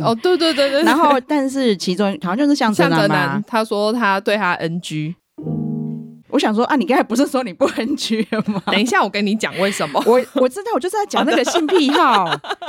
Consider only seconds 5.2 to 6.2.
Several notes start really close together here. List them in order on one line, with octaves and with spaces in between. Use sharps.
D#4 D#3 A#3 G#3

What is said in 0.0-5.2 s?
哦，对对对对。然后，但是其中好像就是向泽南，他说他对他 NG。